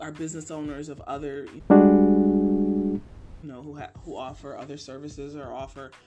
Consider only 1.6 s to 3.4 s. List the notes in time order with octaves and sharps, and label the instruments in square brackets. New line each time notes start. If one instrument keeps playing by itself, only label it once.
[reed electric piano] G3 G#3 D4 F#4 G#4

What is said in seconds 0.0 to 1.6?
are business owners of other, you